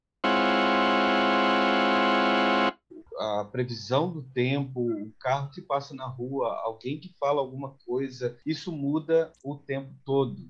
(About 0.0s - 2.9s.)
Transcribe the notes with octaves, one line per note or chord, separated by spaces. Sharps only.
G#3 C4 E4 F4 C#5 F#5